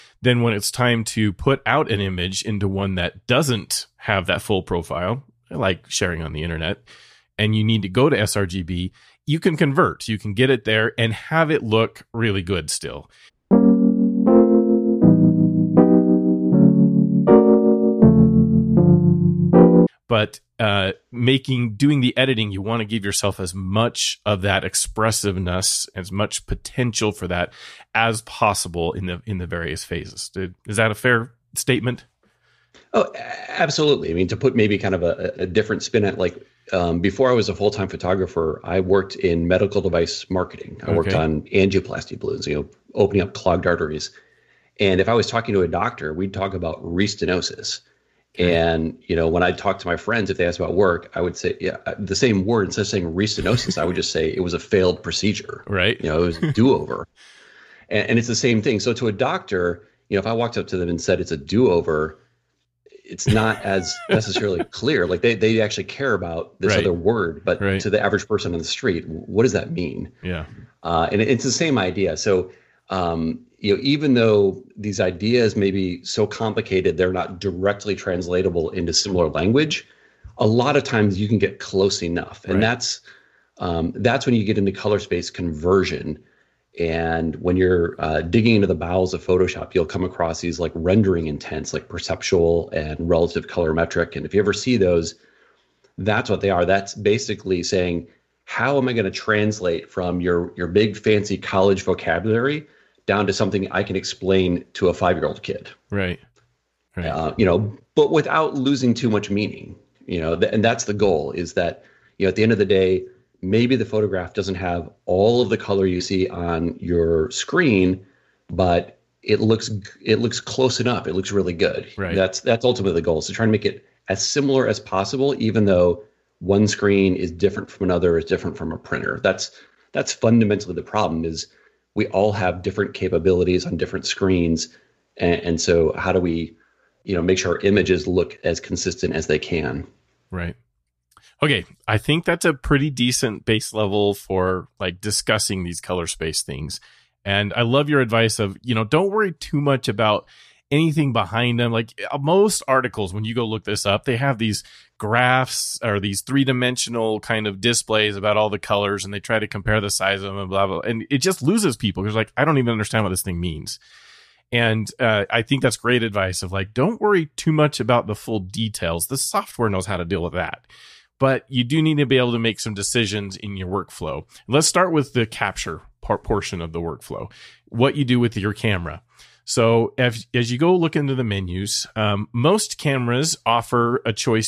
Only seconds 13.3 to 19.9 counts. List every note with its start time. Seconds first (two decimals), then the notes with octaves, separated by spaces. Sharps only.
13.51 G3 A#3 C#4
14.26 A3 C4 F4 A#4
15.02 A2 E3 G3 B3 D#4
15.77 F#3 B3 D#4 G4
16.52 D3 F#3 A3 C#4
17.27 A3 C#4 F#4 A#4 D5
18.02 E2 C#3 F3 A3
18.77 G2 D3 F3
19.53 F3 A#3 D4 G4 B4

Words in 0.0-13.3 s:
then when it's time to put out an image into one that doesn't have that full profile, like sharing on the internet, and you need to go to sRGB, you can convert. You can get it there and have it look really good still.